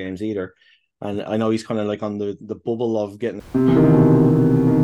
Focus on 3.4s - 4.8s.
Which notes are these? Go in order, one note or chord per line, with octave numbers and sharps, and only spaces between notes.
C3
E3
D#3
C3
B2
C3
D#3